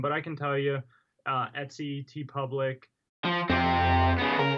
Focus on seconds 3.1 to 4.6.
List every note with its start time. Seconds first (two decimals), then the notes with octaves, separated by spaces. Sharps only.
3.25 F3
3.50 F2 C4 G4
4.18 C#3 B3
4.39 C#3 A#4